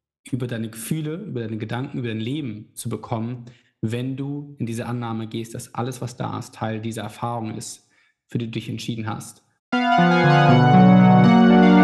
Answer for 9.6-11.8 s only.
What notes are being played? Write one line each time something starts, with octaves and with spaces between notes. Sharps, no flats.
B3 F5
F#5
F3
G#5
D3
F#5
B2 F#5
F#3
F#3
A#3 F#5
D4
F5